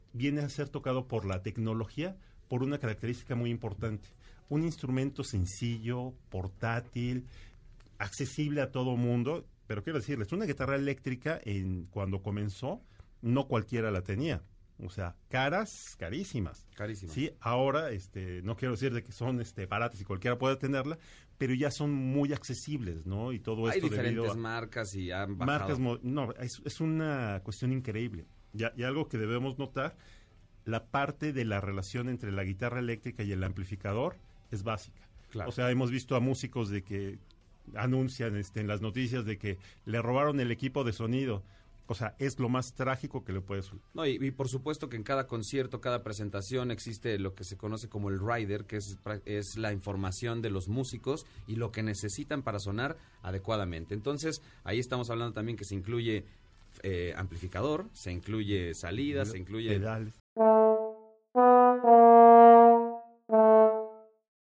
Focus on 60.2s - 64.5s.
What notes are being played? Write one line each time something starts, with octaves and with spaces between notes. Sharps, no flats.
A3
B3
A#3
A3